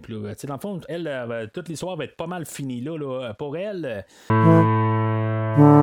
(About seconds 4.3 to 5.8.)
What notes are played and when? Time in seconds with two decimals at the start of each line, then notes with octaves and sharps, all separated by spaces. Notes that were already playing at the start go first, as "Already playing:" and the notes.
Already playing: A2 A3
4.42 E3
5.55 D3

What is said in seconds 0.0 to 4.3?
Puis tu sais, dans le fond, elle, euh, toute l'histoire va être pas mal finie là, là pour elle.